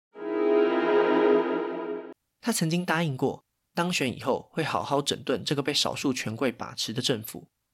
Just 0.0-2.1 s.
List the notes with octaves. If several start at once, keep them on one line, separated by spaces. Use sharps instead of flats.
F3 C4 D#4 E4 G#4 A#4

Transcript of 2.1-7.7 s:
他曾经答应过，当选以后会好好整顿这个被少数权贵把持的政府。